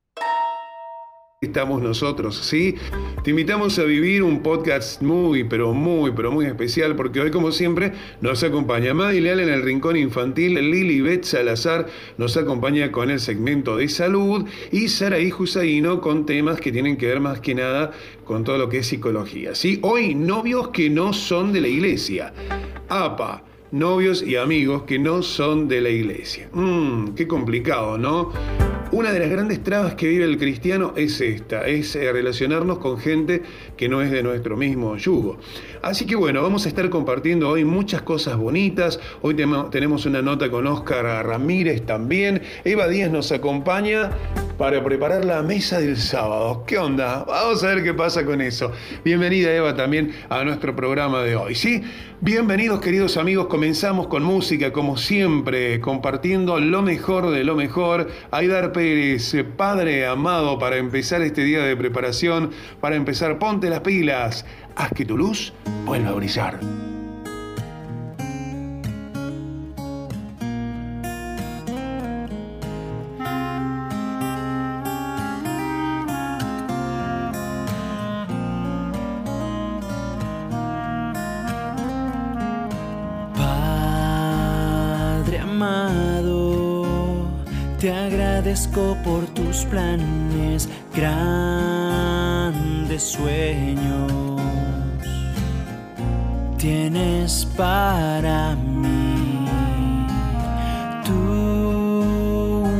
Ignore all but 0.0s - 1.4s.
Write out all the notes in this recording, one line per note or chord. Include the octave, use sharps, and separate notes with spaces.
E5 A#5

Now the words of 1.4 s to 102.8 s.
estamos nosotros, ¿sí? Te invitamos a vivir un podcast muy, pero muy, pero muy especial porque hoy como siempre nos acompaña Maddy Leal en el Rincón Infantil, Lili Beth Salazar nos acompaña con el segmento de salud y Saraí Husaino con temas que tienen que ver más que nada con todo lo que es psicología. ¿sí? Hoy, novios que no son de la iglesia. APA, novios y amigos que no son de la iglesia. Mmm, qué complicado, ¿no? Una de las grandes trabas que vive el cristiano es esta, es eh, relacionarnos con gente que no es de nuestro mismo yugo. Así que bueno, vamos a estar compartiendo hoy muchas cosas bonitas. Hoy tenemos una nota con Óscar Ramírez también. Eva Díaz nos acompaña para preparar la mesa del sábado. ¿Qué onda? Vamos a ver qué pasa con eso. Bienvenida Eva también a nuestro programa de hoy. ¿sí? Bienvenidos queridos amigos, comenzamos con música como siempre, compartiendo lo mejor de lo mejor. Aidar Pérez, Padre amado, para empezar este día de preparación, para empezar, ponte las pilas, haz que tu luz vuelva a brillar. Por tus planes, grandes sueños. Tienes para mí, tú